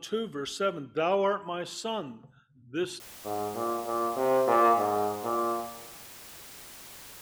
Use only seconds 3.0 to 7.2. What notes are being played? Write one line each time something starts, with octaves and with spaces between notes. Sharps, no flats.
G#2
A#2
A#2
C3
A#2
G#2
A#2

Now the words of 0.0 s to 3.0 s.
2, verse 7 Thou art my son, this